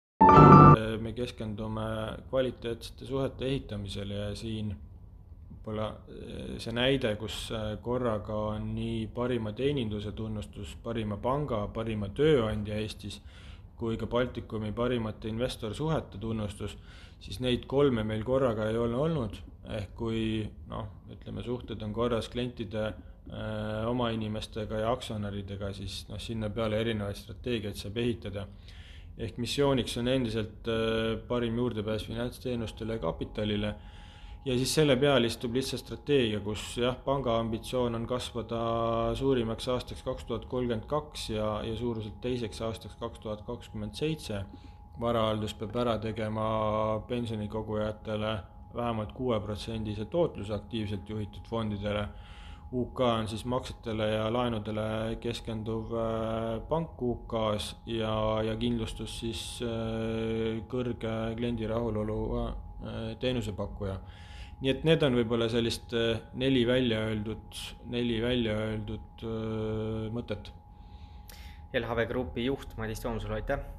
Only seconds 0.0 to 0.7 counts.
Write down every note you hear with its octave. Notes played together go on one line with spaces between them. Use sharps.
F#2 A5
D6
G1 E6
F#3 D6